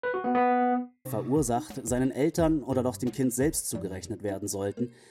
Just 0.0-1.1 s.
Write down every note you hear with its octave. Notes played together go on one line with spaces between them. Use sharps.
B4
F#4
B3
B3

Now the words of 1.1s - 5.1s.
verursacht, seinen Eltern oder doch dem Kind selbst zugerechnet werden sollten,